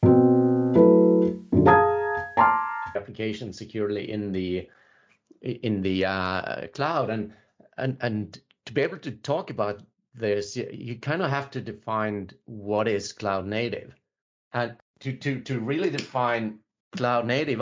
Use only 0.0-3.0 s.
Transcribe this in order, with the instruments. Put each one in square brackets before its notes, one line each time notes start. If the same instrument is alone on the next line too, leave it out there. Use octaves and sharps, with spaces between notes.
[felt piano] B2 C4
F#3 A3 E4 B4
F#2 A#2 D3
G#4 F5 A5 A#5 D#6 G#6
A5 A#5 C6 D6 F6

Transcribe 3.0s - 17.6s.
application securely in the in the uh, cloud? And and and to be able to talk about this, you, kind of have to define what is cloud native, and to to to really define cloud native.